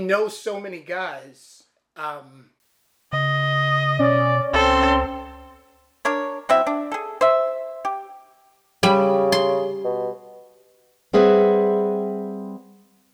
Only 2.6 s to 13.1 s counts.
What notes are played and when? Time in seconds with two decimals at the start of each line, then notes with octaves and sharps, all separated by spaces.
3.13 C#3 D#5
3.99 B2 C#4 D5
4.53 C#2 C4 A4 C6
6.05 D4 A#4 C#5
6.49 F#3 C4 E4 E5
6.67 D4
6.92 G#4 A4
7.21 C5 E5
7.85 G4
8.83 C#3 G3 B5
9.32 C6
9.84 B2
11.13 G3 C4 G#4 B4 E5 F#5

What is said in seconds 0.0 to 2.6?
know so many guys. Um,